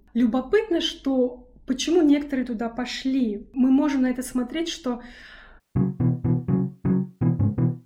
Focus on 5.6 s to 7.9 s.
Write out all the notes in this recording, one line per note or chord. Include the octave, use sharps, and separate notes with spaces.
C#3 F#3
B2 E3
B2 E3
C#3 F#3
C#3 F#3
B2 E3
G#2 C#3
B2 E3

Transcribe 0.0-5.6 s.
Любопытно, что Почему некоторые туда пошли? Мы можем на это смотреть, что